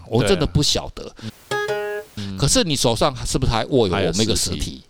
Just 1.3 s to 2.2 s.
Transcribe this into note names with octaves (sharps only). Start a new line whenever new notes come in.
G#4
G#3